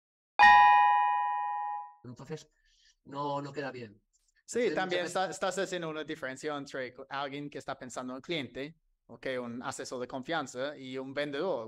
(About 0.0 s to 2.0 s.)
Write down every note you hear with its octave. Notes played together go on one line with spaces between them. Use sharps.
G#5 B5 A#6